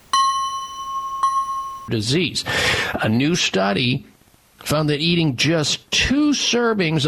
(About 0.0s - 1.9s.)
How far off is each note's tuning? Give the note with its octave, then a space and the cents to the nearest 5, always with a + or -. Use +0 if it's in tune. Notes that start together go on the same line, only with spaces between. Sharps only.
C#6 -45
C#6 -45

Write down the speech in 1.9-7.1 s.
disease. A new study found that eating just two servings